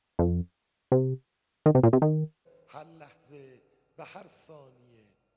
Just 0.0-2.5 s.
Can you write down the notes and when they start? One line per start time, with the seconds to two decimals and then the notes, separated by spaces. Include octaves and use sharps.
0.19 F2
0.92 C3
1.66 D#3
1.75 C3
1.83 A#2
1.93 C3
2.02 D#3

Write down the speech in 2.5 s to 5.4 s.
هر لحظه و هر ثانیه